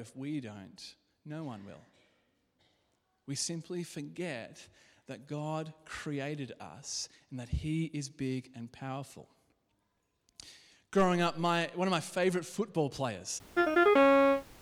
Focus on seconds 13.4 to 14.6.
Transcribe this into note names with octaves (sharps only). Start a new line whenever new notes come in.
F4
D#4
F4
G#4
C#4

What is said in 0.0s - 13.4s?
if we don't, no one will. We simply forget that God created us and that He is big and powerful. Growing up, my, one of my favorite football players